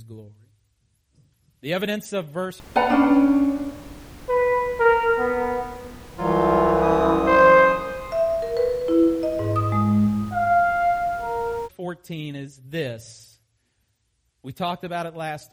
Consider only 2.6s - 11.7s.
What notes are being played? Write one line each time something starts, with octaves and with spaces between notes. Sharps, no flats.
B4 D5 F#5 A#5
C#4 D4 B5
B4
A#4
B3
C2 E3 F#3 F4
F#2 D#6
C5
E5
A#4
B4
E4
D#5
G#2
D#6
G#3
F5
A#4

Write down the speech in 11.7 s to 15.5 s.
14 is this. We talked about it last